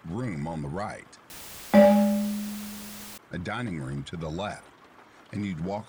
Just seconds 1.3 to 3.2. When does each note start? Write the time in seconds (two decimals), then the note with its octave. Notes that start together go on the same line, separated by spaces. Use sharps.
1.74 G#3 D5